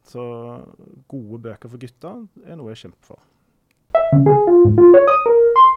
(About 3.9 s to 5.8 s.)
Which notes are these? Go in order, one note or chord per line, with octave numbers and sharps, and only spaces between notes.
E5
C#3
G#4
F4
G#2
F4
C#5
D#6
A#4
C6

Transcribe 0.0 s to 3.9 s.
Så gode bøker for gutta er noe jeg kjemper for.